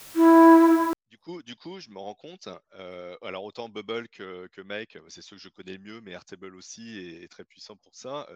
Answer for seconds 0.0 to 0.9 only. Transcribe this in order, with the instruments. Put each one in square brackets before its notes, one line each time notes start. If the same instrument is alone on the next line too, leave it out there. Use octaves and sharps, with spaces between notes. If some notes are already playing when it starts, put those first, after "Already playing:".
[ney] E4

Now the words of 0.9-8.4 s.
du coup, du coup, je me rends compte, euh, alors autant Bubble que, que Make, c'est ceux que je connais le mieux, mais Airtable aussi est, très puissant pour ça.